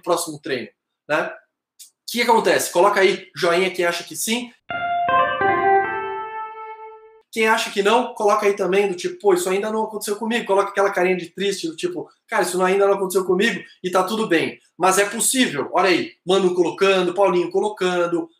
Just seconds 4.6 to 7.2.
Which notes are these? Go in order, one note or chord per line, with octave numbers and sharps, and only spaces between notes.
F5
C5
D5
G4
F4
G4
A4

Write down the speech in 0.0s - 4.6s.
próximo treino. Né? O que acontece? Coloca aí joinha quem acha que sim,